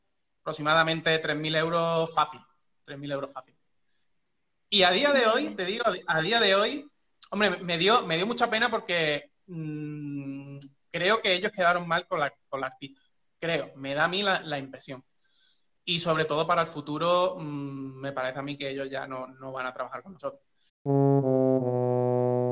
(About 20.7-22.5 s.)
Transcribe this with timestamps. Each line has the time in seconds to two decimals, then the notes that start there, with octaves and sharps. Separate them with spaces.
20.86 C#3
21.23 C3
21.61 B2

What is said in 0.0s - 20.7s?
aproximadamente de 3.000 euros fácil. 3.000 euros fácil. Y a día de hoy, te digo, a día de hoy, hombre, me dio, me dio mucha pena porque mm, creo que ellos quedaron mal con la, con la artista creo, me da a mí la, impresión. Y sobre todo para el futuro, mm, me parece a mí que ellos ya no, van a trabajar con nosotros.